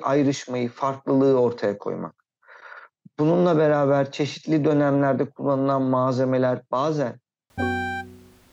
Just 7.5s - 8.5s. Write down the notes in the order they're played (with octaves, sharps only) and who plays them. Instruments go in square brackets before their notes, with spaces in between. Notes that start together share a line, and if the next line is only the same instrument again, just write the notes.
[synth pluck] F#2 F#3 B3 F#4 [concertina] G5